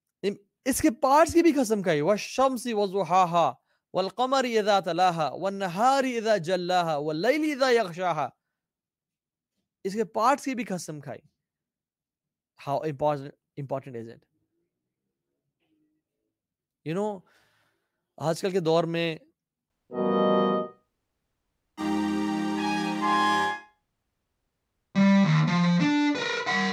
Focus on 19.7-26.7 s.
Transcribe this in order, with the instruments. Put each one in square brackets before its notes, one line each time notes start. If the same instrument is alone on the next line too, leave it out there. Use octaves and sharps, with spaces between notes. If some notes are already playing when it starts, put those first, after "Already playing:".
[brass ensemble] A1 B2 F3 G3 A#4 D#5
[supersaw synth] F2 G4 A#5 [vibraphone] G#3 D#4
[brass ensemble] G#5
[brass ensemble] F4 D5 G#5 [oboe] C6
[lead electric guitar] G3
D#2
F3
D4
A#4 B4
A#4 F#5